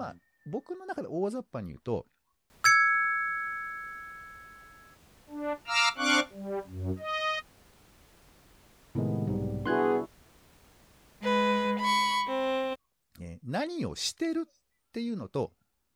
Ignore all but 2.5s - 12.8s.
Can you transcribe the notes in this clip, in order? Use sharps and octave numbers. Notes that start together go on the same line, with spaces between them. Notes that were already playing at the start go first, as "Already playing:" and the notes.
E6 G#6 C#7
D4
F5 A#5 D6 E6 F6
C4 D4 F5 C#6 D6 F#6
G3
F#2
D#5
A2 C3 D#3 G#3 B3
B1 G#2 G3
B3 D4 E4 F#4 G#4 C6 F#6 G#6
G#3 B4
B5 C#6
C4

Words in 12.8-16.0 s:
えー何をしてるっていうのと、